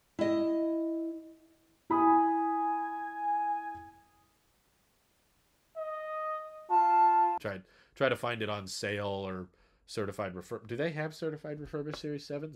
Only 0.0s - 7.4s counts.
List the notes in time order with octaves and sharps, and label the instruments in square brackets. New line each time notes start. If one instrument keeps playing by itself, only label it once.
[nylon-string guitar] E4 D#5
[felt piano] E4 B5 D#6 [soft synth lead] G#5
[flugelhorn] D#5
[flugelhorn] F4 [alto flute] A5